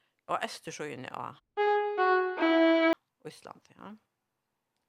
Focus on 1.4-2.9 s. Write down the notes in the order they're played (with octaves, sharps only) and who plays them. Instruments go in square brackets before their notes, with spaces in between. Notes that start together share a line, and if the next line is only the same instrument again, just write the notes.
[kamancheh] G#4
F#4
E4